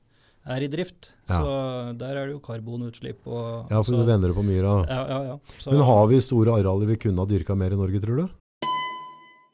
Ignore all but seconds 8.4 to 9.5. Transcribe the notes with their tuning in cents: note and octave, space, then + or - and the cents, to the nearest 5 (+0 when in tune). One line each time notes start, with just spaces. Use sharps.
B5 +35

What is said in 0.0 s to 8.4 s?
er i drift. Ja. Så der er det jo karbonutslipp og Ja, for så, du vender det på myra. ja, ja, ja. Så, Men har vi store arealer vi kunne ha dyrka mer i Norge, tror du?